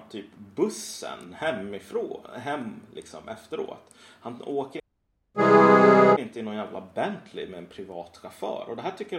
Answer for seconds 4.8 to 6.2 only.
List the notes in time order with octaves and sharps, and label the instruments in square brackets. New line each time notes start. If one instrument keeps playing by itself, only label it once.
[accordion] C3 E3 G3 G#3 G#4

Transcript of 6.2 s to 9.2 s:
inte i någon jävla Bentley med en privat chaufför. Och det här tycker